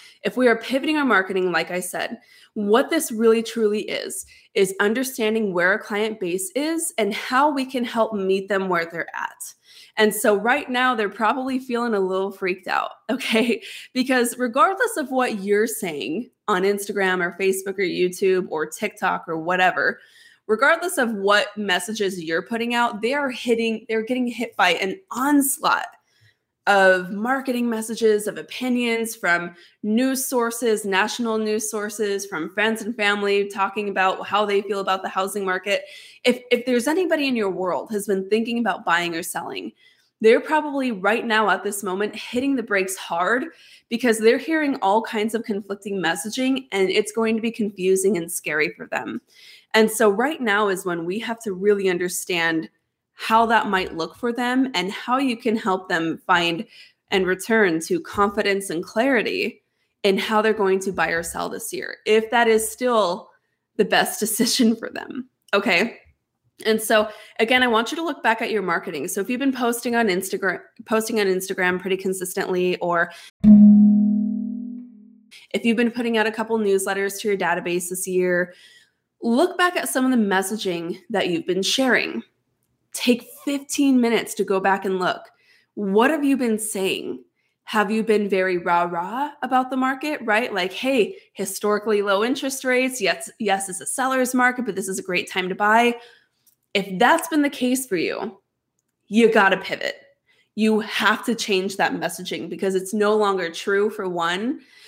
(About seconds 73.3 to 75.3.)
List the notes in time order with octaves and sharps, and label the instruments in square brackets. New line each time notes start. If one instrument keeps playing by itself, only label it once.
[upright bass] G#3 B3